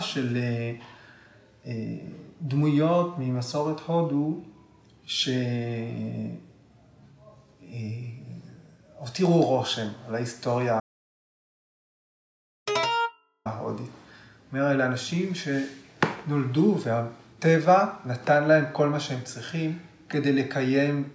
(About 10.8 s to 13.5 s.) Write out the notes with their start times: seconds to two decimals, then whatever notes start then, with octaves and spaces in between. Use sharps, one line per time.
12.68 G#4
12.75 E4
12.83 A#4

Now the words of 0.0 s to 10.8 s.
של דמויות ממסורת הודו, שהותירו רושם על ההיסטוריה